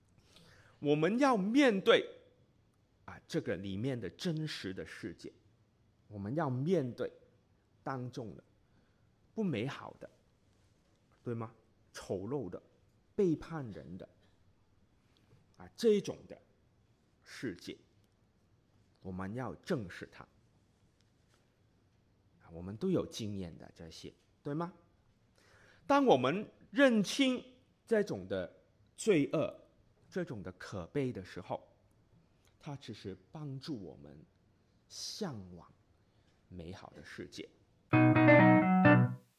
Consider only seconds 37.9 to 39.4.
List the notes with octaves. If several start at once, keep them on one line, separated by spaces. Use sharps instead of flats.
B2 D#4
B2 D#4
D4
F#3 D#4
F#3
B2 D4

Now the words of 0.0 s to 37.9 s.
我们要面对啊，这个里面的真实的世界，我们要面对当中的不美好的，对吗？丑陋的、背叛人的啊，这种的世界，我们要正视它。我们都有经验的这些，对吗？当我们认清这种的罪恶、这种的可悲的时候，它只是帮助我们向往美好的世界。